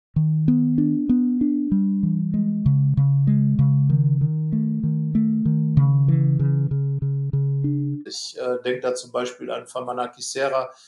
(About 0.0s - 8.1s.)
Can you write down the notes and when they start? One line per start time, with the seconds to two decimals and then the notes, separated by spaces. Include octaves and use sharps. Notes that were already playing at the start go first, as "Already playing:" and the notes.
0.16 D#3
0.48 B3
0.78 D4
1.09 B3
1.41 D4
1.72 G3
2.03 E3
2.34 G#3
2.66 C#3
2.97 C#3
3.27 G#3
3.59 C#3
3.90 D#3
4.21 D#3
4.52 A3
4.83 D#3
5.15 A3
5.45 D#3
5.77 C#3
6.08 E3
6.39 C#3
6.71 C#3
7.02 C#3
7.33 C#3
7.64 D4